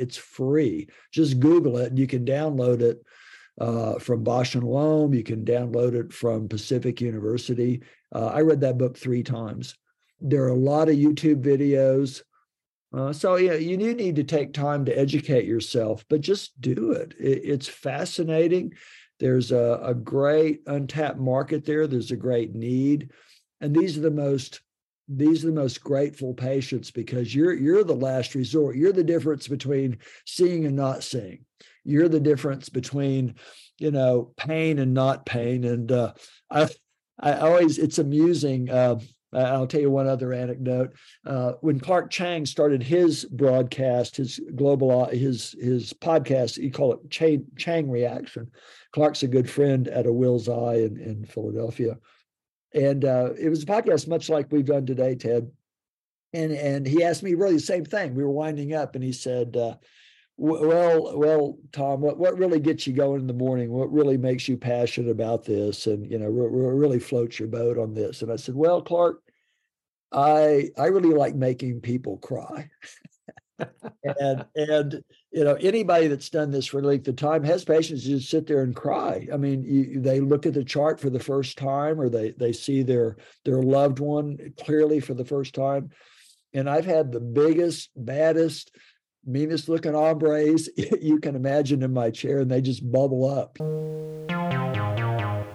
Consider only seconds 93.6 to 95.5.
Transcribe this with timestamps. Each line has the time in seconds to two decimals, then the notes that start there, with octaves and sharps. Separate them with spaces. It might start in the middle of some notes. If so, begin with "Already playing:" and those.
Already playing: D#3
94.29 F3
94.51 C3
94.74 G#2
94.97 A#2
95.19 G#2